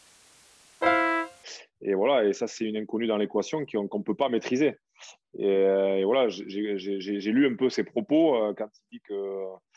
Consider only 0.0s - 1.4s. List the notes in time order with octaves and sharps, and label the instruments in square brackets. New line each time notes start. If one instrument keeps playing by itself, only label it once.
[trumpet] E4 [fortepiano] C5 F5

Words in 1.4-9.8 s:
Et voilà, et ça, c'est une inconnue dans l'équation qu'on ne peut pas maîtriser. Et, euh, voilà, j'ai lu un peu ses propos euh, quand il dit que